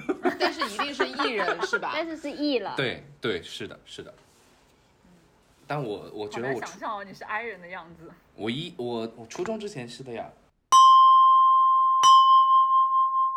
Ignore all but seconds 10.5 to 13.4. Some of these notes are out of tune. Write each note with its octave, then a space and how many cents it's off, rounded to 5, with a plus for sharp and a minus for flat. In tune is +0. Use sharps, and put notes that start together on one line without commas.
C6 +10
C6 +15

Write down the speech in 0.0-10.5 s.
但是一定是 E 人是吧？但是是 E 了。，对对，是的，是的。但我我觉得我想象哦，你是 I 人的样子。我一我我初中之前是的呀，